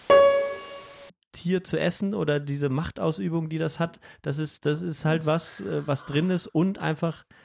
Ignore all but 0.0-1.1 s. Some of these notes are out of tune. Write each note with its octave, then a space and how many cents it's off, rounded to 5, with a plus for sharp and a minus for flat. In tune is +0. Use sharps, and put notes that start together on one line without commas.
C#5 +15